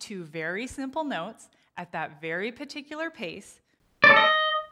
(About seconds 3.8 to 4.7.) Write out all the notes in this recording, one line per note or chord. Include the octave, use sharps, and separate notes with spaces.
D5
A4
D#5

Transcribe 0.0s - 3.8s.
two very simple notes at that very particular pace